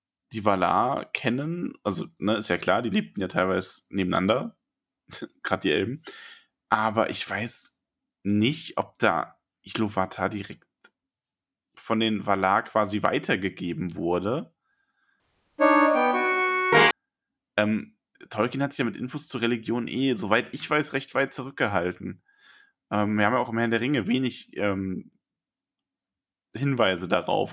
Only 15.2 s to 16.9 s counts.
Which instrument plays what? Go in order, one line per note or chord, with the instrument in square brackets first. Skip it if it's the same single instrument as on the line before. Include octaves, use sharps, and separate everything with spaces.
[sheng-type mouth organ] D4 D#4 C#5
B3 G5
F#4 C#6
[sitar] G#3 A#3 A#4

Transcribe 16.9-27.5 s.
Ähm, Tolkien hat sich ja mit Infos zur Religion eh, soweit ich weiß, recht weit zurückgehalten. Ähm, wir haben ja auch im Herrn der Ringe wenig ähm, Hinweise darauf,